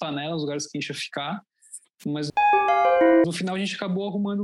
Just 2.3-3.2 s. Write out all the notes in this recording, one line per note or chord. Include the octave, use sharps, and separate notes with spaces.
G#5
G4
F5
C5
E4